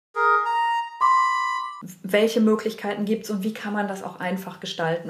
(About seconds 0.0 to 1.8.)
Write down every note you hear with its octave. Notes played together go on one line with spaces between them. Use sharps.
G#4 A#4
A#5
B5 C6 D6